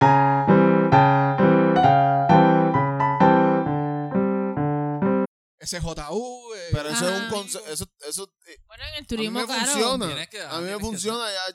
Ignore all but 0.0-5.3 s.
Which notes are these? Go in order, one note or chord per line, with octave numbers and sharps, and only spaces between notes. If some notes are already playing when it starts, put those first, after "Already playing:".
C#3 G#5 A#5
E3 G3 C4
C#3 G5 A5
E3 G3 C4
F#5
C#3 F5 G5
E3 G3 C4 G5 A5
C#3 B5
A5 B5
E3 G3 C4 G5 A5
D3
G3 C4
D3
G3 C4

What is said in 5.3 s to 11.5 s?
SJU. eh, pero eso es un Ajá. concepto, eso, eso, eh, Bueno, en el a mí turismo, me claro. funciona. Que- a mí me funciona, ya